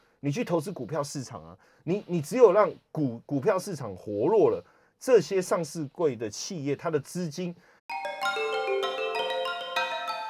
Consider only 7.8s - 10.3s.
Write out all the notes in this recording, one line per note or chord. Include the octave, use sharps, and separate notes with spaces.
G5 A#5
D5
G5 C6 F6
A4
C5 G5
G4
C5 F5 C6 E6
A4
C5 F5 A#5
F5
C6 F6
C5
F5 A#5 E6 G6
E5
A5 E6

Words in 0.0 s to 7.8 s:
你去投资股票市场啊，你你只有让股股票市场活络了，这些上市贵的企业，它的资金，